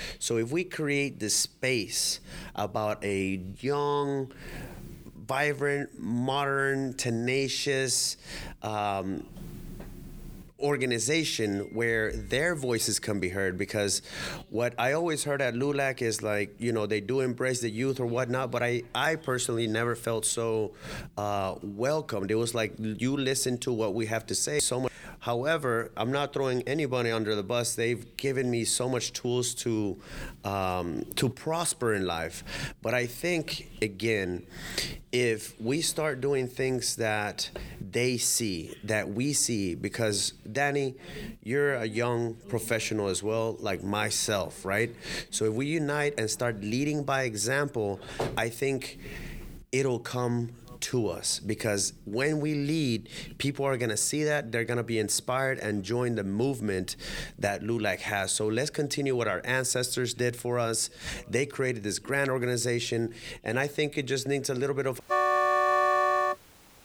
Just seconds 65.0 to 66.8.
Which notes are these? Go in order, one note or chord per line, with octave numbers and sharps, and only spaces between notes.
F#4 D5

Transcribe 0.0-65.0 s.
So if we create this space about a young, vibrant, modern, tenacious, um, organization where their voices can be heard because what I always heard at LULAC is like you know they do embrace the youth or whatnot but I I personally never felt so uh, welcomed. It was like you listen to what we have to say so much. However I'm not throwing anybody under the bus. They've given me so much tools to um, to prosper in life. But I think again if we start doing things that they see that we see because Danny, you're a young professional as well, like myself, right? So if we unite and start leading by example, I think it'll come to us because when we lead, people are going to see that, they're going to be inspired and join the movement that LULAC has. So let's continue what our ancestors did for us. They created this grand organization, and I think it just needs a little bit of